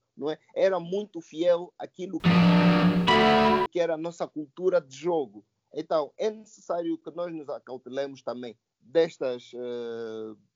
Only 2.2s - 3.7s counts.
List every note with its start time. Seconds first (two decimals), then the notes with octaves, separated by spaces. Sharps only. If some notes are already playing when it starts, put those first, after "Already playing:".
2.26 F3 F#3 D4
3.08 A3 F#4 B5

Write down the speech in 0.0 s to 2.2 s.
não é? Era muito fiel àquilo